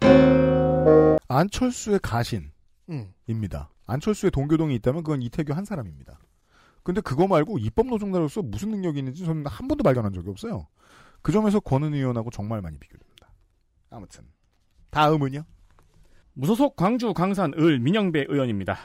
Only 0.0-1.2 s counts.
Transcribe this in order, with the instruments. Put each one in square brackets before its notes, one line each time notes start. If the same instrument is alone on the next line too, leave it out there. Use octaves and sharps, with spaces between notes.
[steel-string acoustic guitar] D#2 C4 F#4
[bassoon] D#3